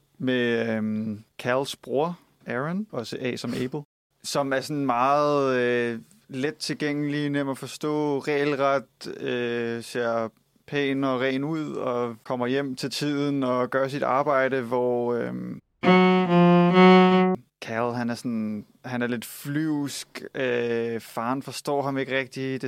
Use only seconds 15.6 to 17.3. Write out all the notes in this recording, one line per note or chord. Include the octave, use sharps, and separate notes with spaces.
F#3
F3
F#3